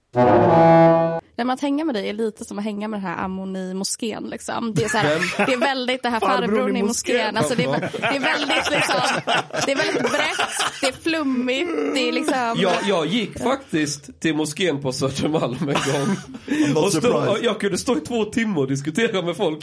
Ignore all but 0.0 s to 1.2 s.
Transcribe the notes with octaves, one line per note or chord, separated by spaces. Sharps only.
B2
G#2
A#2
F3
E3